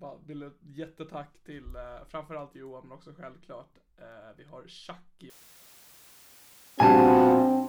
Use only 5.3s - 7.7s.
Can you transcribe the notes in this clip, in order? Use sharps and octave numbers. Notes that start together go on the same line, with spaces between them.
A#1 G3 B3 C4 F4 F#4 G#5 A5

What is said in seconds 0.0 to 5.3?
Bara vill ett jättetack till eh, framförallt Johan, men också självklart eh, vi har Chucky